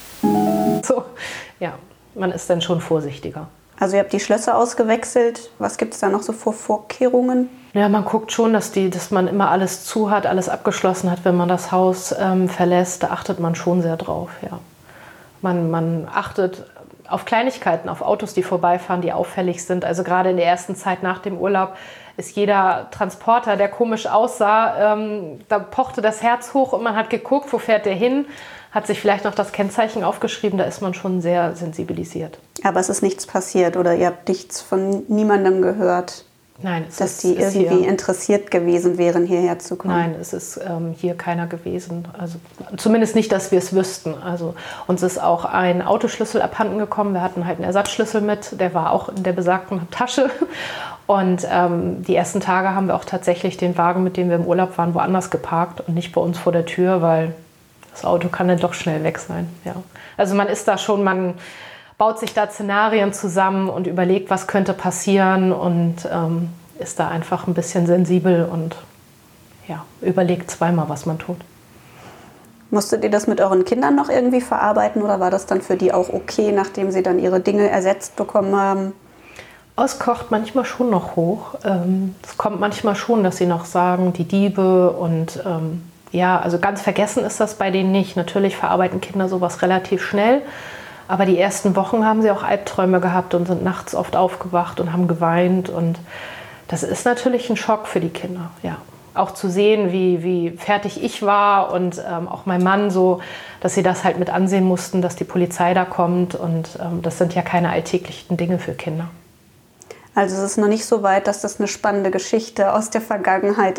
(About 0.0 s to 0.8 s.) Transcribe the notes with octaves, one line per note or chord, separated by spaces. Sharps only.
G#2 E3 G#3 G#5
F#5
E5
F#5
E3 G#3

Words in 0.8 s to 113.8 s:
so. Ja, man ist dann schon vorsichtiger. Also ihr habt die Schlösser ausgewechselt. Was gibt es da noch so vor Vorkehrungen? Ja, man guckt schon, dass, die, dass man immer alles zu hat, alles abgeschlossen hat, wenn man das Haus ähm, verlässt. Da achtet man schon sehr drauf, ja. Man, man achtet auf Kleinigkeiten, auf Autos, die vorbeifahren, die auffällig sind. Also gerade in der ersten Zeit nach dem Urlaub ist jeder Transporter, der komisch aussah, ähm, da pochte das Herz hoch und man hat geguckt, wo fährt der hin, hat sich vielleicht noch das Kennzeichen aufgeschrieben, da ist man schon sehr sensibilisiert. Aber es ist nichts passiert oder ihr habt nichts von niemandem gehört? Nein, es dass ist, die irgendwie hier, interessiert gewesen wären, hierher zu kommen. Nein, es ist ähm, hier keiner gewesen. Also zumindest nicht, dass wir es wüssten. Also uns ist auch ein Autoschlüssel abhanden gekommen. Wir hatten halt einen Ersatzschlüssel mit, der war auch in der besagten Tasche. Und ähm, die ersten Tage haben wir auch tatsächlich den Wagen, mit dem wir im Urlaub waren, woanders geparkt und nicht bei uns vor der Tür, weil das Auto kann dann doch schnell weg sein. Ja. Also man ist da schon, man baut sich da Szenarien zusammen und überlegt, was könnte passieren und ähm, ist da einfach ein bisschen sensibel und ja, überlegt zweimal, was man tut. Musstet ihr das mit euren Kindern noch irgendwie verarbeiten oder war das dann für die auch okay, nachdem sie dann ihre Dinge ersetzt bekommen haben? Es kocht manchmal schon noch hoch. Ähm, es kommt manchmal schon, dass sie noch sagen, die Diebe und ähm, ja, also ganz vergessen ist das bei denen nicht. Natürlich verarbeiten Kinder sowas relativ schnell. Aber die ersten Wochen haben sie auch Albträume gehabt und sind nachts oft aufgewacht und haben geweint. Und das ist natürlich ein Schock für die Kinder, ja. Auch zu sehen, wie, wie fertig ich war und ähm, auch mein Mann so, dass sie das halt mit ansehen mussten, dass die Polizei da kommt. Und ähm, das sind ja keine alltäglichen Dinge für Kinder. Also es ist noch nicht so weit, dass das eine spannende Geschichte aus der Vergangenheit